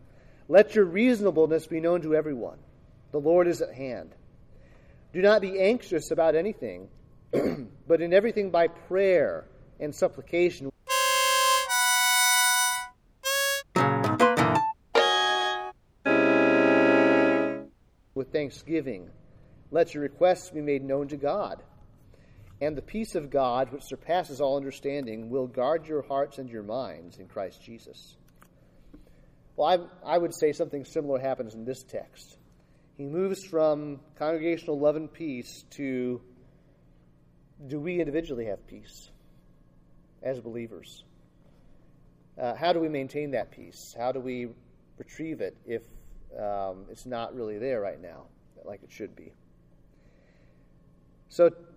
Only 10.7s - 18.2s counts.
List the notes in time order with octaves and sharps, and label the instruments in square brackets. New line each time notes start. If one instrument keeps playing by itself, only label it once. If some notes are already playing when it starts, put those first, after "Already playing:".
[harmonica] C5 C#5
F#5 B5
C#5
[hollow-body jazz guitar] A#2 C#3 F#3
B1 G#2
A#3 B4 C6
F#2 A#2 D3 E3 A#3
A5
[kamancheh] F#4 G#5 [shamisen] A#4 C#5 [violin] D#5 G#6
[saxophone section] C3 G#3 C#4 E4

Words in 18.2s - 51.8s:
with thanksgiving, let your requests be made known to God. And the peace of God, which surpasses all understanding, will guard your hearts and your minds in Christ Jesus. Well, I, I would say something similar happens in this text. He moves from congregational love and peace to do we individually have peace as believers? Uh, how do we maintain that peace? How do we retrieve it if um, it's not really there right now, like it should be? So,